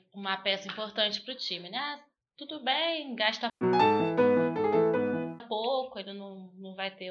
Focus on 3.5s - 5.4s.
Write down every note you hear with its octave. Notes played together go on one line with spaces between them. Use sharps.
B2 F#3
G#5
G#2 A4 A5
E3
G#2 B3 B4
E3
G#2 A4
G#4
E3 A3 A4
G#2 B3 B4
E3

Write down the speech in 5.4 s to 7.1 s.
pouco, ele não, não vai ter